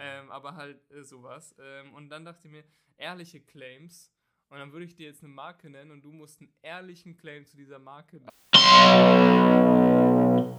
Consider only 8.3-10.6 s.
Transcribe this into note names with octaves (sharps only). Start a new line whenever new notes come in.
B1 C6